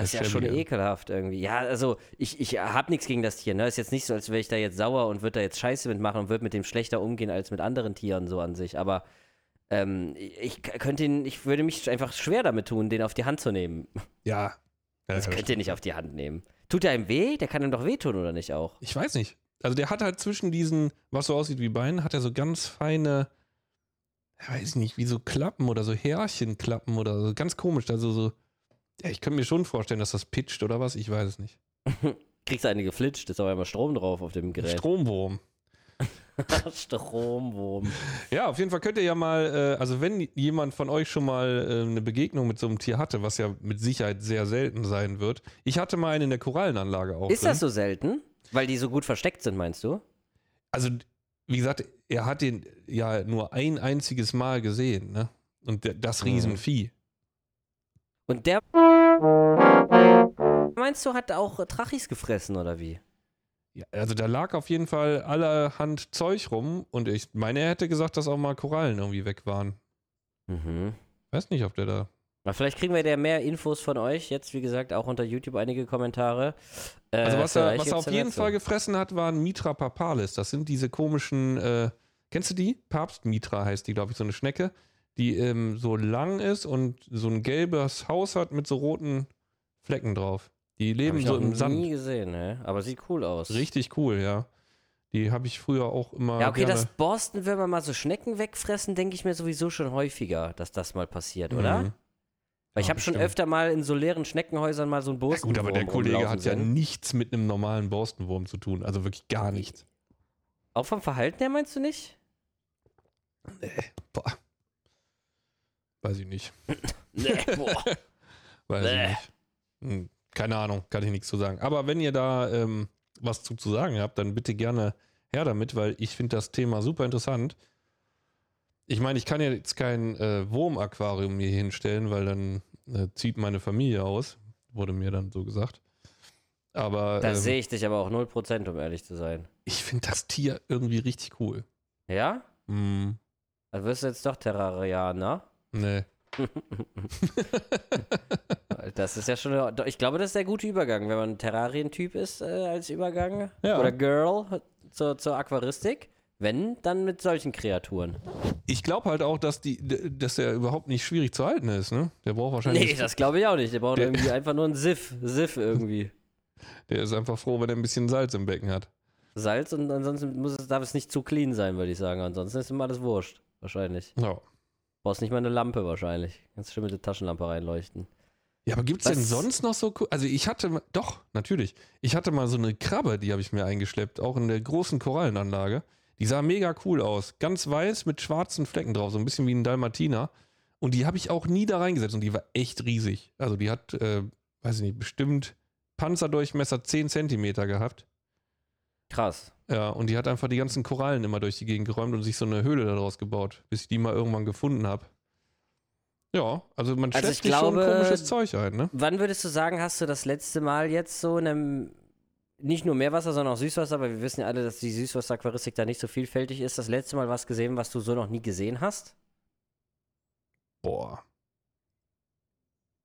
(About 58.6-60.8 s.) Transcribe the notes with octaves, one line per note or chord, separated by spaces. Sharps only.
E4
D#3
D#3 F3 G3 A#3 B3 C#4
F3 F#3 A#3
D2